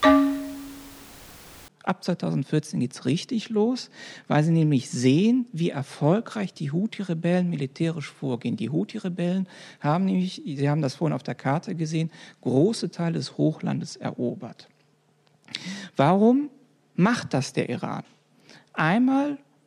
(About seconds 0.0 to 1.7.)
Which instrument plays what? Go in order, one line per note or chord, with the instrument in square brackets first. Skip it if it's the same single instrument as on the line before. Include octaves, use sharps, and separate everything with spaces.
[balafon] C#4 D#5 D6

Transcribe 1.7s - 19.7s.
Ab 2014 geht's richtig los, weil sie nämlich sehen, wie erfolgreich die Houthi-Rebellen militärisch vorgehen. Die Houthi-Rebellen haben nämlich, Sie haben das vorhin auf der Karte gesehen, große Teile des Hochlandes erobert. Warum macht das der Iran? Einmal,